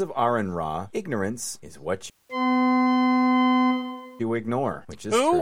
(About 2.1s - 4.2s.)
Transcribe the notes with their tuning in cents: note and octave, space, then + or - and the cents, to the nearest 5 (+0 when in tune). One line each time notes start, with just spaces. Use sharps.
B3 +40 C6 -25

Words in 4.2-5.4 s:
you ignore, which is Who?